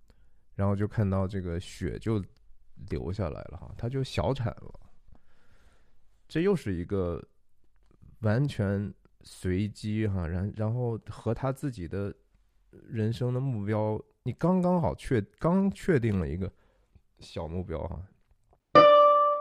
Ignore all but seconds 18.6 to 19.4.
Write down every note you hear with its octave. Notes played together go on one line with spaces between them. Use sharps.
D5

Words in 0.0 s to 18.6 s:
然后就看到这个血就流下来了哈，他就小产了。这又是一个完全随机哈，然然后和他自己的人生的目标，你刚刚好确刚确定了一个小目标哈，